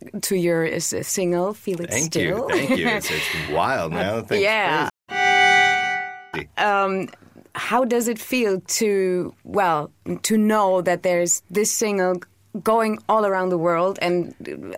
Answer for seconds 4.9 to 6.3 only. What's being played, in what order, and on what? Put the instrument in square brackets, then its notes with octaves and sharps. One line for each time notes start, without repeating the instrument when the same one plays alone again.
[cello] G4 F#5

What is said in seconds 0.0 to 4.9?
to your uh, single, Feel It Thank Still. you. Thank you. It's, it's wild, man. Thing's yeah.